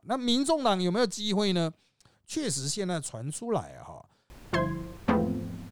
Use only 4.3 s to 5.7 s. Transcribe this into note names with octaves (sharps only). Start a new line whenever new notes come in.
G1 F3 E4 C5 C6 G#6
E2 G#2 F3 A3 B3 C4